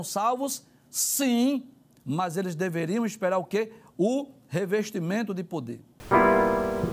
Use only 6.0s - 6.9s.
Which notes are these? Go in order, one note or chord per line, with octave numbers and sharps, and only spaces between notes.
G3 A#3 B3 E4 F4